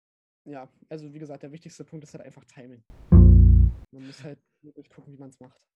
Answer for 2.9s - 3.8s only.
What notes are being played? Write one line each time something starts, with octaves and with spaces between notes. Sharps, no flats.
A#1 F2 F3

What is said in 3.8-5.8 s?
Man muss halt wirklich gucken, wie man es macht.